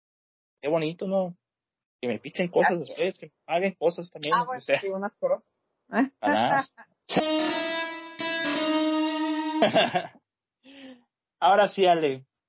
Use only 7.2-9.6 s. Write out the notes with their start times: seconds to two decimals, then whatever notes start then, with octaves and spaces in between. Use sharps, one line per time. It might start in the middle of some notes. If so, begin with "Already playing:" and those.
Already playing: D#4
7.39 F4
7.49 E4
8.20 E4
8.44 D4
8.55 D#4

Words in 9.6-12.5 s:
Ahora sí, Ale,